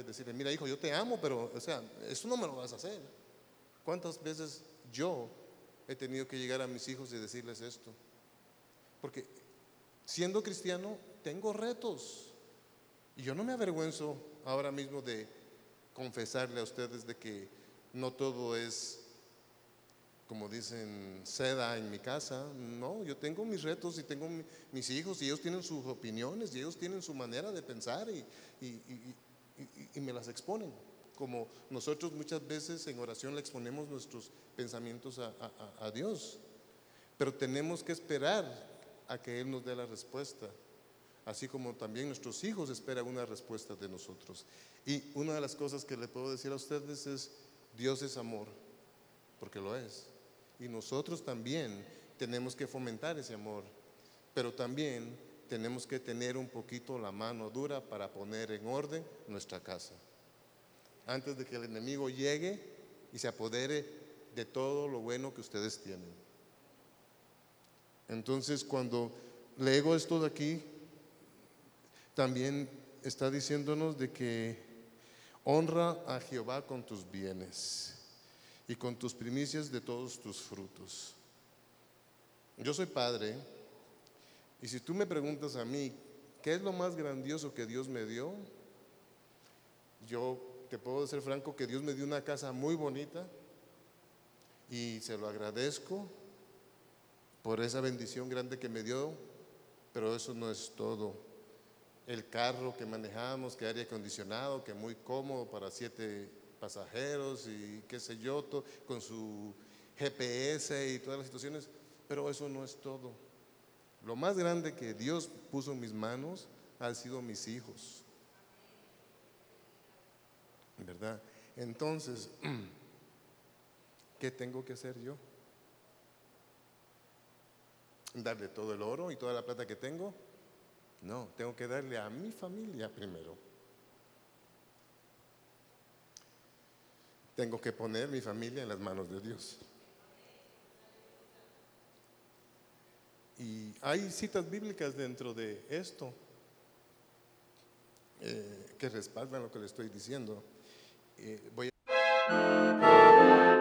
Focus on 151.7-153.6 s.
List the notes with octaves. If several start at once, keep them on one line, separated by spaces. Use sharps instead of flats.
C5 E5 G#5
F3 A3 D#4 F#6
B2 E3 A4 A#4 C5 E5 A5
F3 C4 D#4 F#4